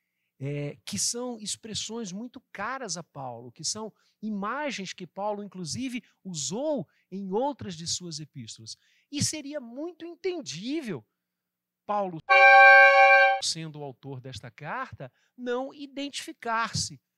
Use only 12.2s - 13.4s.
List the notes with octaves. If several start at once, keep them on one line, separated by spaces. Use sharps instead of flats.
C#5 G5